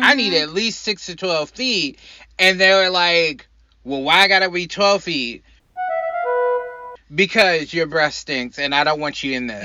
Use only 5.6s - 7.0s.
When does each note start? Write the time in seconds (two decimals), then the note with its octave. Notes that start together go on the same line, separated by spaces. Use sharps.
5.77 F#5
5.89 E5
6.01 E5
6.13 F5
6.25 B4